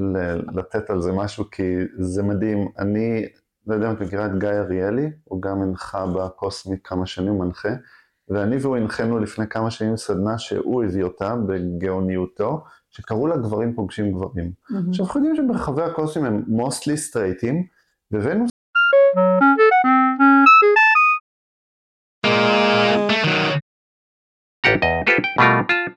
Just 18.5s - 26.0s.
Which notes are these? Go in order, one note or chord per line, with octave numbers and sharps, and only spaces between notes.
F6
C#5
F#3
C#4
A4
F#5
C4
C#4
E6
G#4
A5
D#6
A#2 G#3 A#3
A3
D#3 F#3
A1 F4 G4 F#5 A#5
E2 D#5
F4 G4 A4 B4 C5
G5
B2 G3 A3 F4 A#4
F4 A5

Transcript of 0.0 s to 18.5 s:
לתת על זה משהו, כי זה מדהים. אני, לא יודע אם את מכירה את גיא אריאלי, הוא גם הנחה בקוסמי כמה שנים, מנחה, ואני והוא הנחינו לפני כמה שנים סדנה שהוא הביא אותה בגאוניותו, שקראו לה גברים פוגשים גברים. Mm-hmm. עכשיו, אנחנו יודעים שברחבי הקוסמים הם מוסטלי סטרייטים, והבאנו